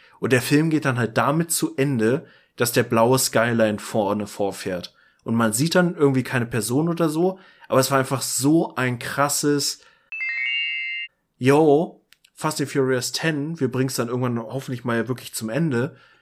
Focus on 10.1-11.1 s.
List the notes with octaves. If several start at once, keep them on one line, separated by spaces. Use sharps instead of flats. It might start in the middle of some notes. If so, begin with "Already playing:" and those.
E7
C7
A#6
C#7
F7